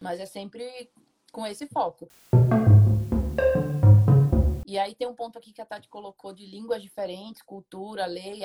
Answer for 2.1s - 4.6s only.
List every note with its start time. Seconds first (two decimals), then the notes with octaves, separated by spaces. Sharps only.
2.33 B2
2.51 A3
2.67 G#2
2.87 D2
3.12 D2
3.38 C5
3.55 D3
3.83 G#2
4.08 C#3
4.33 D2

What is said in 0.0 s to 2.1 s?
Mas é sempre sempre com esse foco.